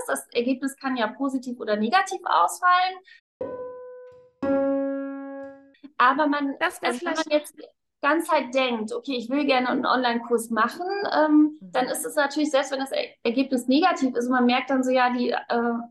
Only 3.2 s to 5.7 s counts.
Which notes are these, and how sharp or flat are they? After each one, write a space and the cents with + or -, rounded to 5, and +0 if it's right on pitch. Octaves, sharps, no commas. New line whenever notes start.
B4 +25
C#4 -20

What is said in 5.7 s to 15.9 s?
aber man, das also wenn man jetzt ganz halt denkt, okay, ich will gerne einen Online-Kurs machen, ähm, mhm. dann ist es natürlich, selbst wenn das Ergebnis negativ ist, und man merkt dann so, ja, die, äh,